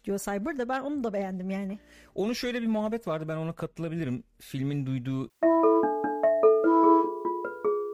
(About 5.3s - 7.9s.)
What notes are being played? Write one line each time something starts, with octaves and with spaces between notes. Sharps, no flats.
E4 E5
A4
D4
D4
E5
A4
E4 B4
G#4
F4
F4
B4
G#4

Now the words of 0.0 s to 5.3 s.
diyor Cyber da ben onu da beğendim yani. Onun şöyle bir muhabbet vardı ben ona katılabilirim. Filmin duyduğu